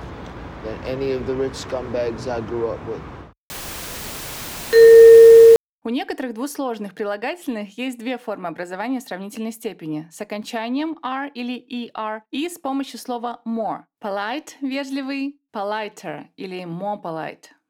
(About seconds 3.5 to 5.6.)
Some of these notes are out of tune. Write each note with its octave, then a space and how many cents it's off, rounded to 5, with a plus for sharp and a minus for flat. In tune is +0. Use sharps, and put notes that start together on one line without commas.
A#4 -35